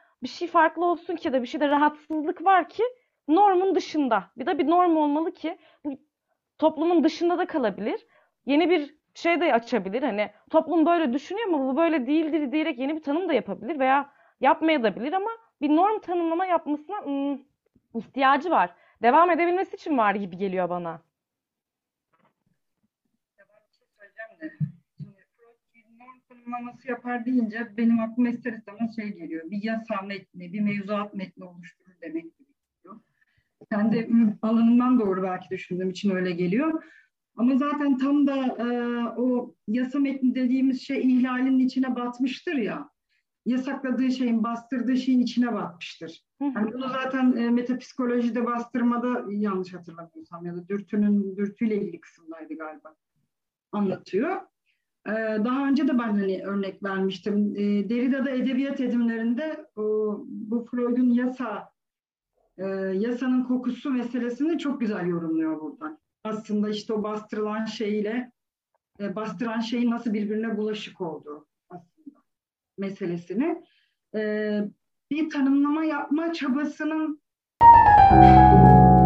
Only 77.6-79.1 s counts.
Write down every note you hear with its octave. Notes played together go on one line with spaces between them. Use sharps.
A#5
A5
G#5
G5
C2 F#5
G#5
C3 D#3 F#3 A3
G#5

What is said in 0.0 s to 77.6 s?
bir şey farklı olsun ki de bir şeyde rahatsızlık var ki normun dışında. Bir de bir norm olmalı ki bu toplumun dışında da kalabilir. Yeni bir şey de açabilir. Hani toplum böyle düşünüyor ama bu böyle değildir diyerek yeni bir tanım da yapabilir veya yapmayabilir ama bir norm tanımlama yapmasına ım, ihtiyacı var. Devam edebilmesi için var gibi geliyor bana. Ben bir şey söyleyeceğim de. Şimdi Freud bir norm tanımlaması yapar deyince benim aklıma ister istemez şey geliyor. Bir yasa metni, bir mevzuat metni oluşturur demek gibi geliyor. Kendi alanımdan doğru belki düşündüğüm için öyle geliyor. Ama zaten tam da e, o yasa metni dediğimiz şey ihlalin içine batmıştır ya yasakladığı şeyin, bastırdığı şeyin içine batmıştır. Yani bunu zaten e, metapsikolojide bastırmada yanlış hatırlamıyorsam ya da dürtünün dürtüyle ilgili kısımdaydı galiba anlatıyor. E, daha önce de ben hani örnek vermiştim. E, Derrida'da edebiyat edimlerinde bu Freud'un yasa e, yasanın kokusu meselesini çok güzel yorumluyor buradan. Aslında işte o bastırılan şeyle e, bastıran şeyin nasıl birbirine bulaşık olduğu meselesini e, bir tanımlama yapma çabasının